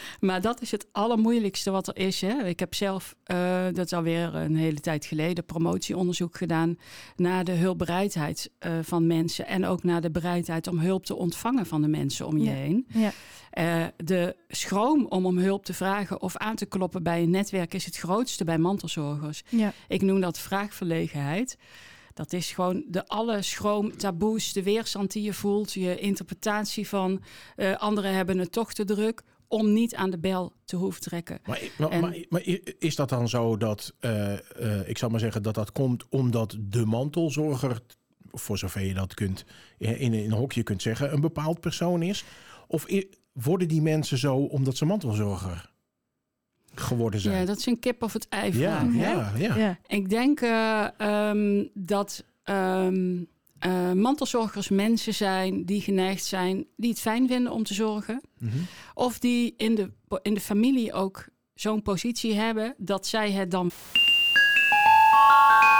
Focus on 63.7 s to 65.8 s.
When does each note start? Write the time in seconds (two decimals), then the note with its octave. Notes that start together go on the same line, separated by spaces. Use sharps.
63.95 F7
64.08 F7
64.36 G#6
64.56 E7
64.72 G#5
64.86 A5
65.13 C#6
65.30 F6
65.50 G6
65.62 D#7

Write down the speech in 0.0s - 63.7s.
Maar dat is het allermoeilijkste wat er is. Hè? Ik heb zelf, uh, dat is alweer een hele tijd geleden, promotieonderzoek gedaan naar de hulpbereidheid uh, van mensen. En ook naar de bereidheid om hulp te ontvangen van de mensen om je ja. heen. Ja. Uh, de schroom om om hulp te vragen of aan te kloppen bij een netwerk is het grootste bij mantelzorgers. Ja. Ik noem dat vraagverlegenheid. Dat is gewoon de alle schroom, taboes, de weerstand die je voelt, je interpretatie van uh, anderen hebben het toch te druk om niet aan de bel te hoeven trekken. Maar, maar, en, maar, maar is dat dan zo dat, uh, uh, ik zal maar zeggen, dat dat komt omdat de mantelzorger, voor zover je dat kunt, in, in een hokje kunt zeggen, een bepaald persoon is? Of worden die mensen zo omdat ze mantelzorger geworden zijn. Ja, dat is een kip of het ei vraag. Ja, ja, ja. ja. Ik denk uh, um, dat um, uh, mantelzorgers mensen zijn die geneigd zijn, die het fijn vinden om te zorgen. Mm -hmm. Of die in de, in de familie ook zo'n positie hebben dat zij het dan